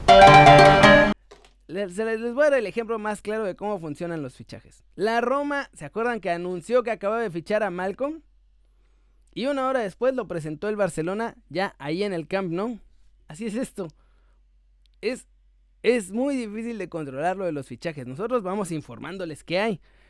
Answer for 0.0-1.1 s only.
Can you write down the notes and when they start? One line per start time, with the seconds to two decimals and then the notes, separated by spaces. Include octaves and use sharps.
0.08 G3 F5
0.21 G5
0.27 D3
0.34 G5
0.46 D3 F5
0.58 G4
0.65 G3
0.83 G#3 D4